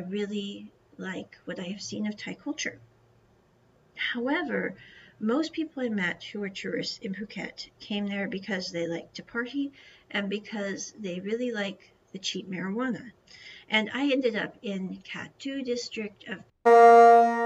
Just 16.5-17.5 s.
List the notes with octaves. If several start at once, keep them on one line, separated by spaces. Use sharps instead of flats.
A#3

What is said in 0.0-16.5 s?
really like what I have seen of Thai culture. However, Most people I met who were tourists in Phuket came there because they like to party and because they really like the cheap marijuana. And I ended up in Kat district of